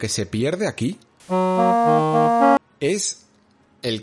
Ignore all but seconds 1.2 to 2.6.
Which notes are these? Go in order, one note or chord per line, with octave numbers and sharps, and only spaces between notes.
F#3
A#3
D#3
A#3
C#4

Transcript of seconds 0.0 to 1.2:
que se pierde aquí